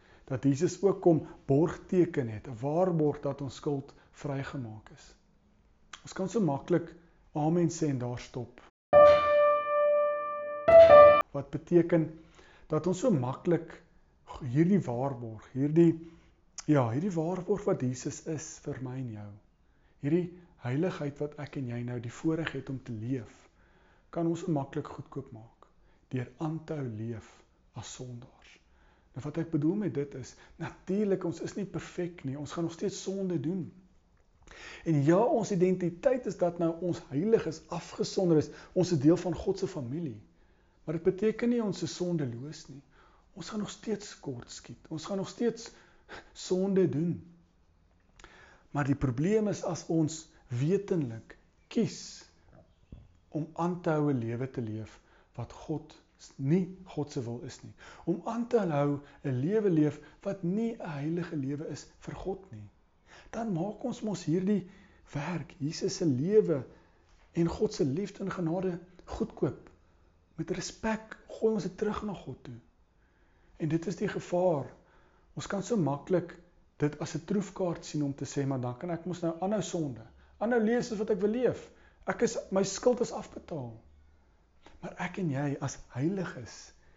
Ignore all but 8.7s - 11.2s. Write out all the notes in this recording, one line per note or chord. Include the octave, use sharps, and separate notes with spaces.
D5
E5
D5